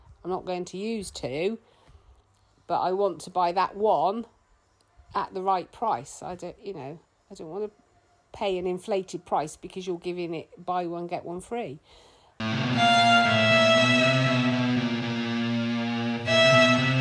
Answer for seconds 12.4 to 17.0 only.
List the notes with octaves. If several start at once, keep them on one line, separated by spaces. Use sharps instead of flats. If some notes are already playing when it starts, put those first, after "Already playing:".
Already playing: A2
C3
B2
A#2 F5
A2 E5
A#2
B2
C3
B2
B2
A#2
A#2
A#2 E5
C3
B2
C3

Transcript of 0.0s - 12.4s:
I'm not going to use two, but I want to buy that one at the right price. I don't, you know, I don't want to pay an inflated price because you're giving it buy one get one free.